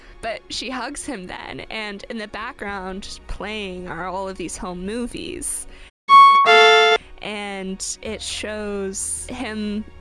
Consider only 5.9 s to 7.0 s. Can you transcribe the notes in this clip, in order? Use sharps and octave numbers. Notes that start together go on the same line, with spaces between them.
C#6
A4 F5